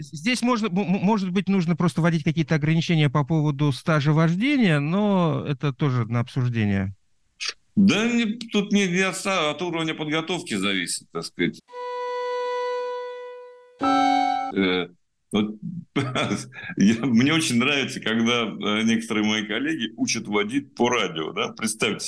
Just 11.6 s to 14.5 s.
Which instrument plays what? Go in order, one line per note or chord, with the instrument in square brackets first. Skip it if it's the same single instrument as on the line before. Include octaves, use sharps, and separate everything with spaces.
[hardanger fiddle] B4
[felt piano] C#4 E6 [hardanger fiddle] F#5 G5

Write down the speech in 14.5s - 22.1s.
Э, вот, я, мне очень нравится, когда э, некоторые мои коллеги учат водить по радио, да, представьте